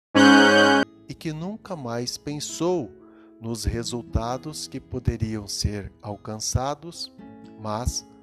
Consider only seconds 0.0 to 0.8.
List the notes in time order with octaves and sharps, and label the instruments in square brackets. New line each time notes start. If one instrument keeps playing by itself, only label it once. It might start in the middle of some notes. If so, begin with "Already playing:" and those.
[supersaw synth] G#2 C#4 F#6 G6